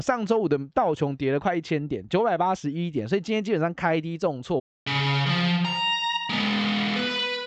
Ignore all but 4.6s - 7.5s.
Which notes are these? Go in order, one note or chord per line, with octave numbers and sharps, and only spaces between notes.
C#3
F3
A#5
G#3 B3
B4